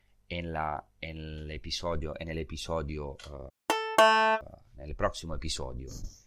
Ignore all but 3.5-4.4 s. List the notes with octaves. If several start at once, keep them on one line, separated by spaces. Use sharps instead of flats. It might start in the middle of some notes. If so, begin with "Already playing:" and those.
A4
A3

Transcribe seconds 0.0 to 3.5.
en, la, en el episodio, en el episodio,